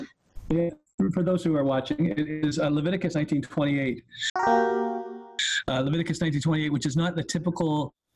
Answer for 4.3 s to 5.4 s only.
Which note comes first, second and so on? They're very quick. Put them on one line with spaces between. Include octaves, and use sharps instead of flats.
F#4 A#4 G4 A#3